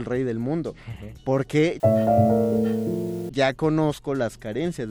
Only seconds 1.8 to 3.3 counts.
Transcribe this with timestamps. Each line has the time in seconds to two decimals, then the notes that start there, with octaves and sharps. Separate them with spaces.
1.83 A2 C#5 E5
2.07 D5 F5
2.17 A2
2.29 A#4
2.52 A3
2.87 F3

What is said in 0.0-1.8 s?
rey del mundo. porque